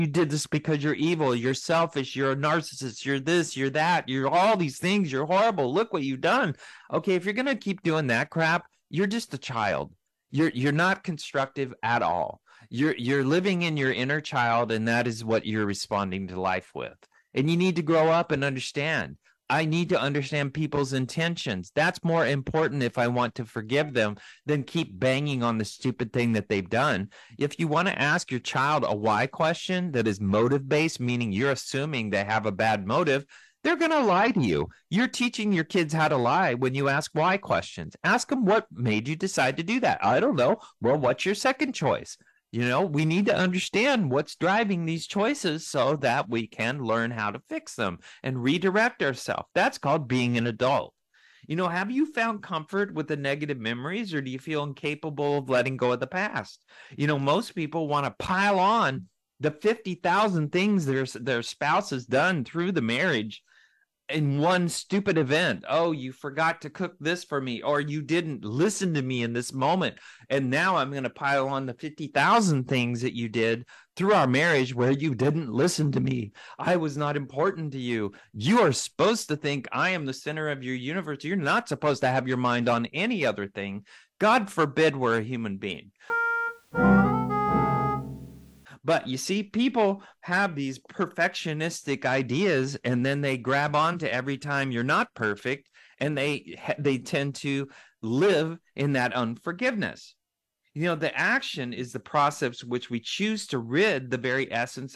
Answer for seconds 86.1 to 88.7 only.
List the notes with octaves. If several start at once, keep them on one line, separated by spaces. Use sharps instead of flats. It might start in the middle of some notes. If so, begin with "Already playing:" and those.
Already playing: A#4
C2 C3 E3 G3 B3 A#4
F4
F#4
G4
G#4
A4
G#4
C#2 C3 F3 A3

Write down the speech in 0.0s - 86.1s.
You did this because you're evil, you're selfish, you're a narcissist, you're this, you're that, you're all these things, you're horrible. Look what you've done. Okay, if you're going to keep doing that crap, you're just a child. You're you're not constructive at all you're you're living in your inner child and that is what you're responding to life with and you need to grow up and understand I need to understand people's intentions. That's more important if I want to forgive them than keep banging on the stupid thing that they've done. If you want to ask your child a why question that is motive based, meaning you're assuming they have a bad motive, they're going to lie to you. You're teaching your kids how to lie when you ask why questions. Ask them what made you decide to do that. I don't know. Well, what's your second choice? You know, we need to understand what's driving these choices so that we can learn how to fix them and redirect ourselves. That's called being an adult. You know, have you found comfort with the negative memories or do you feel incapable of letting go of the past? You know, most people want to pile on the 50,000 things their, their spouse has done through the marriage in one stupid event. Oh, you forgot to cook this for me, or you didn't listen to me in this moment. And now I'm going to pile on the 50,000 things that you did through our marriage where you didn't listen to me. I was not important to you. You are supposed to think I am the center of your universe. You're not supposed to have your mind on any other thing. God forbid we're a human being.